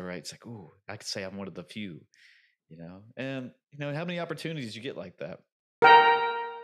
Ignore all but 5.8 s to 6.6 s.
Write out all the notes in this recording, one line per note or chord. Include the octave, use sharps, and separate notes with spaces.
A#4 G5 A#5